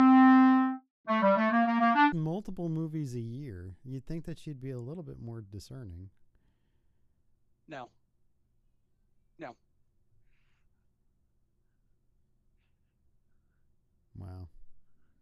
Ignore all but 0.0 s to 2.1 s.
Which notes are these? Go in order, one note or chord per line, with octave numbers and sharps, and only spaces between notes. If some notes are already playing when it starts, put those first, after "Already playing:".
Already playing: C4
A3
G3
A3
A#3
A#3
A#3
D4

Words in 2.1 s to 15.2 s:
multiple movies a year. You'd think that she'd be a little bit more discerning. No. No. Wow.